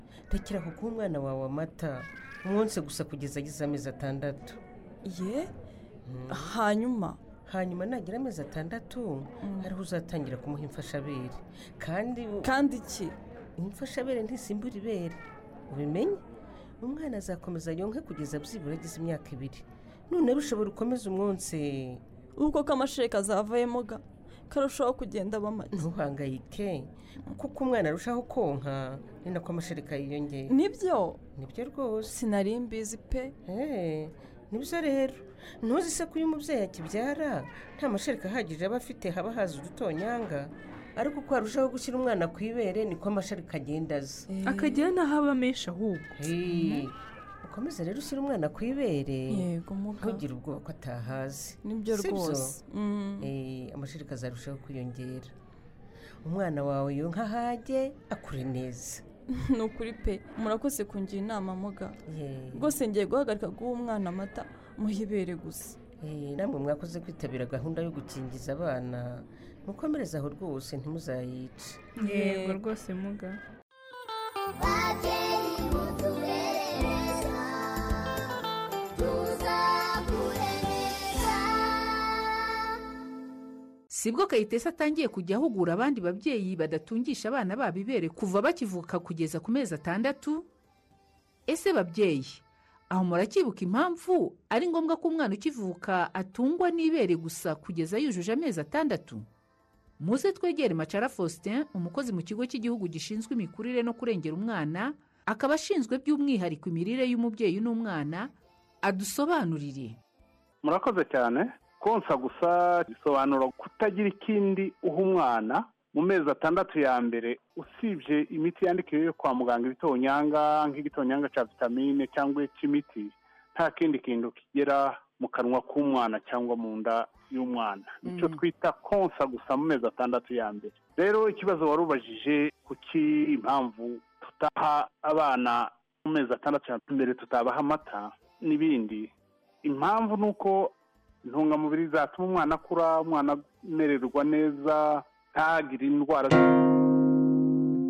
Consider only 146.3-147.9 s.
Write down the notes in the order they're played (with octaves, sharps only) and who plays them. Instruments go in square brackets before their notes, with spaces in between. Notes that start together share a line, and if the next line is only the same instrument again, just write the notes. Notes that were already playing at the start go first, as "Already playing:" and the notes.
[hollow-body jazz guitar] D#3 [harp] C4 F4